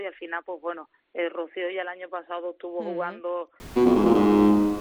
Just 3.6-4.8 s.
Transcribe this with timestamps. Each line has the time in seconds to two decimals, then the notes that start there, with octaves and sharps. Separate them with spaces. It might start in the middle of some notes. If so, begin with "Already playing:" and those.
3.76 B2
3.86 F2
3.95 G#2
4.05 A#2
4.15 G#2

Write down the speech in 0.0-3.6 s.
y al final pues bueno, el Rocío ya el año pasado estuvo jugando